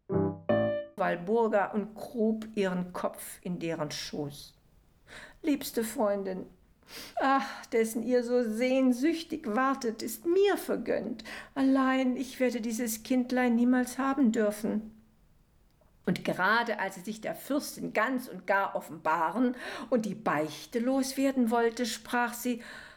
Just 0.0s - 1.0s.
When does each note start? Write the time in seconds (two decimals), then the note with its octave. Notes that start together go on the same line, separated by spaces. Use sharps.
0.09 G2 E3 G3
0.49 A1 D5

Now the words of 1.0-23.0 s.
Walburga und grub ihren Kopf in deren Schoß. Liebste Freundin, ach, dessen ihr so sehnsüchtig wartet, ist mir vergönnt. Allein ich werde dieses Kindlein niemals haben dürfen. Und gerade als sie sich der Fürstin ganz und gar offenbaren und die Beichte loswerden wollte, sprach sie